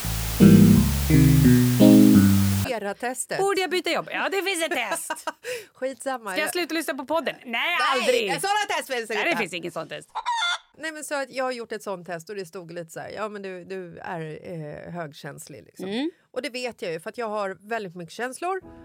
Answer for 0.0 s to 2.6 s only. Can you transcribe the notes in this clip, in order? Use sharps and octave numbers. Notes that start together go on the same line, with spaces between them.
A1
G#2 E3 G3 A#3
C#2
C3 D#3
B2
G#3 C4 D#4
G2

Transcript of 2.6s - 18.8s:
separera testet? Borde jag byta jobb? Ja, det finns ett test. Skitsamma. Ska jag sluta lyssna på podden? Nej, Nej, aldrig! sådana test finns det Nej, det inte. finns inget sånt test. Nej, men så att jag har gjort ett sånt test och det stod lite så här, ja men du, du är eh, högkänslig liksom. Mm. Och det vet jag ju för att jag har väldigt mycket känslor